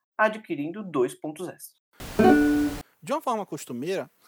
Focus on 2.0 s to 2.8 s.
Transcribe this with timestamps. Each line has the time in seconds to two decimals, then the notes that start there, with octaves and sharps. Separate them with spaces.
2.19 A3
2.24 F#4
2.29 D4